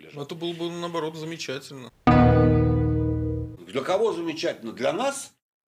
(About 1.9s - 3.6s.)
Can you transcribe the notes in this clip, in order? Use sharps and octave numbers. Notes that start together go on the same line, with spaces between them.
D#1 A#1 D#3 B3 B4